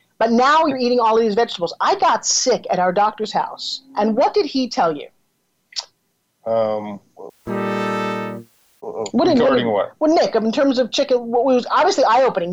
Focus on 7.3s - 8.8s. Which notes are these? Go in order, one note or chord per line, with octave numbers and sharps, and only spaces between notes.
A#2 G3 D#4 A4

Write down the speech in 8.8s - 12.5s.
What did regarding Nick, what? Well, Nick, in terms of chicken, what was obviously eye opening.